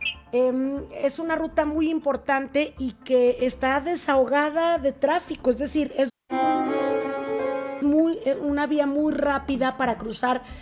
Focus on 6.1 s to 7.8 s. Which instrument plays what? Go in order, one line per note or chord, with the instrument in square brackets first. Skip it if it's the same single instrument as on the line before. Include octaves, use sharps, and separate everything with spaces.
[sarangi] C4 [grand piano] E4
[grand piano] D#4
F#4
[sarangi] C#4 [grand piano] A4
[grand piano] C5
A4
[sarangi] C#4
[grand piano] G#4
A4
C5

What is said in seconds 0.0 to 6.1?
Em, es una ruta muy importante y que está desahogada de tráfico, es decir, es